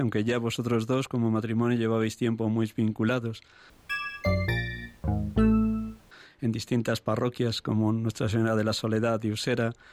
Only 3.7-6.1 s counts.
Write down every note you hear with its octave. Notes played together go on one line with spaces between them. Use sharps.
D6 G#6 E7
A1 F#2 D5 C7
A#1 A#2 A6 A#6 D7
D#2 G#2
A1 A3 E6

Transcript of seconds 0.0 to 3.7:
Aunque ya vosotros dos como matrimonio llevabais tiempo muy vinculados